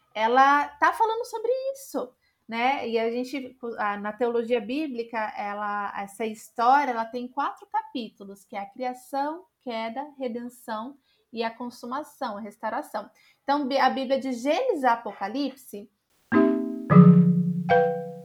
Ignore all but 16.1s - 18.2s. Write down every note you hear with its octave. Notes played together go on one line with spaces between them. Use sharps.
A#3 C4 D#4 G4 E5
D3 F3 F#3 G#4
B4 F5 G5